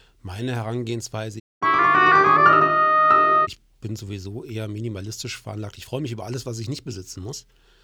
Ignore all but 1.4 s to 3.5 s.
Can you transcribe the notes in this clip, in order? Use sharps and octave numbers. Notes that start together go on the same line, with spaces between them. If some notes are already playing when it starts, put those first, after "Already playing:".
E4 C#6
D6
F4 C#6
F#4 D6
C#6
G4 D6
G#4 C#6
D5
F6
D#5
E6
D#5 D#6
E6